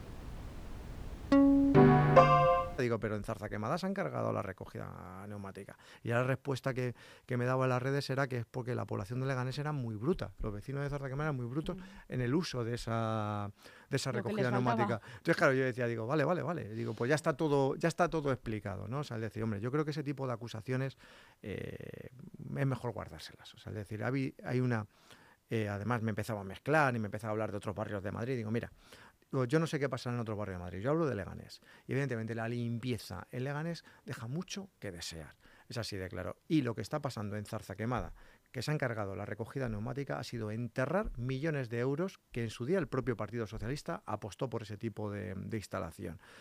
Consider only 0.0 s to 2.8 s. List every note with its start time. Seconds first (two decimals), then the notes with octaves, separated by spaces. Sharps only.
1.32 C#4
1.75 D2 B2 D3 G3
2.16 C5 F5 D6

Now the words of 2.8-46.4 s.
digo pero en Zarza Quemada se han cargado la recogida neumática. Y la respuesta que, me daba en las redes era que es porque la población de Leganés era muy bruta los vecinos de Zarza Quemada eran muy brutos en el uso de esa de esa recogida neumática entonces claro yo decía digo vale vale vale digo pues ya está todo ya está todo explicado no o sea decir hombre yo creo que ese tipo de acusaciones eh, es mejor guardárselas o sea es decir, hay una... Eh, además me empezaba a mezclar y me empezaba a hablar de otros barrios de Madrid. Digo, mira, yo no sé qué pasa en otro barrio de Madrid, yo hablo de Leganés. Y evidentemente la limpieza en Leganés deja mucho que desear. Es así de claro. Y lo que está pasando en Zarza Quemada, que se ha encargado la recogida neumática, ha sido enterrar millones de euros que en su día el propio Partido Socialista apostó por ese tipo de instalación.